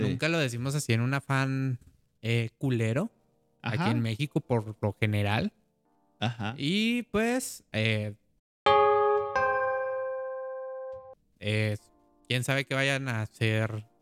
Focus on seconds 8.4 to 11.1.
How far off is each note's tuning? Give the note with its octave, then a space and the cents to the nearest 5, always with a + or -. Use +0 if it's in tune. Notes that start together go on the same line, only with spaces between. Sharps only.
G#4 +0 C#5 +0 D#6 -30
C5 +0 G5 +20